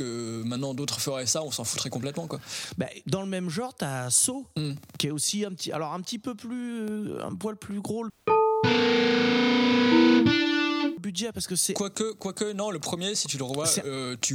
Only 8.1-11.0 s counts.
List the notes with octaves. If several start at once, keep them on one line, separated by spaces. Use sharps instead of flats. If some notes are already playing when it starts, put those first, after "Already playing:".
A4 A5
B3 A#4
E4
D4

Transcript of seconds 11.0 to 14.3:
budget parce que c'est Quoique, quoique, non, le premier, si tu le revois, euh, tu